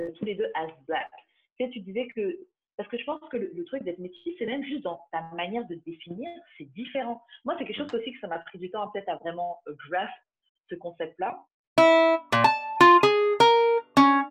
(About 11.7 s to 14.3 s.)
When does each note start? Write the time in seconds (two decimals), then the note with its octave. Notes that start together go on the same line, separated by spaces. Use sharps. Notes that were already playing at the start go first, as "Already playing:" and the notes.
11.78 E4
12.32 A#2
12.44 A5
12.81 F4
13.03 G#4
13.40 A#4
13.97 C#4